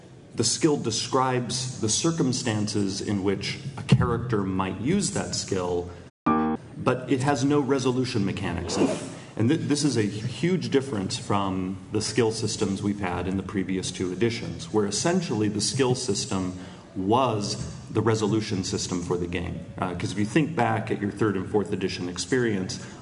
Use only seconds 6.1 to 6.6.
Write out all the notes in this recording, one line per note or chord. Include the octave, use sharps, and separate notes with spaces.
D#2 D6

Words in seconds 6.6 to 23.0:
but it has no resolution mechanics in it. And th- this is a huge difference from the skill systems we've had in the previous two editions, where essentially the skill system was the resolution system for the game. Because uh, if you think back at your third and fourth edition experience,